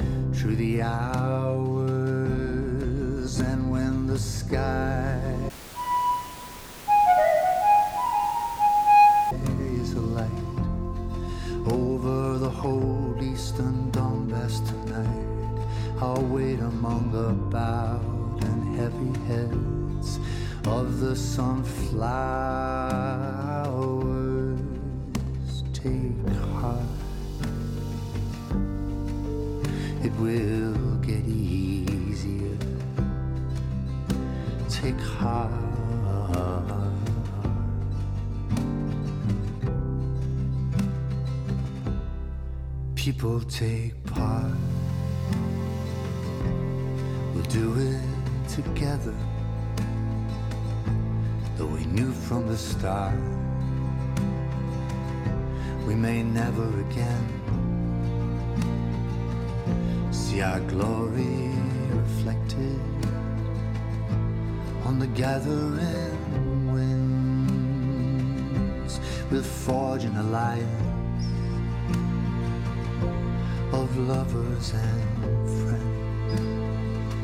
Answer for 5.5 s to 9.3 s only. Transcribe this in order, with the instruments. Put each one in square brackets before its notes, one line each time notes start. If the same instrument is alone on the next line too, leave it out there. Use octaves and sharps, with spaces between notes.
[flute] B5
G#5
F#5
D#5
E5
F#5
G#5
B5
A#5
G#5
A#5
A#5
G#5
G#5